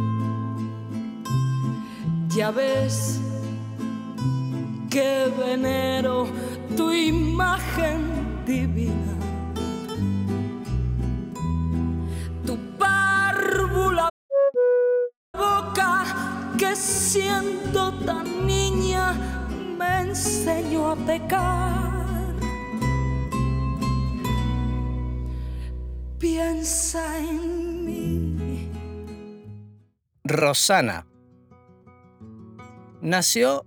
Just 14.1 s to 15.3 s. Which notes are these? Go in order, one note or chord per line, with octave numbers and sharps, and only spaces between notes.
C#5
B4